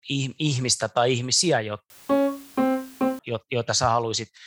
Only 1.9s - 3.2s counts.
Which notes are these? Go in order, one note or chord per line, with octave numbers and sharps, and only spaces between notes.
C#4
C4
C4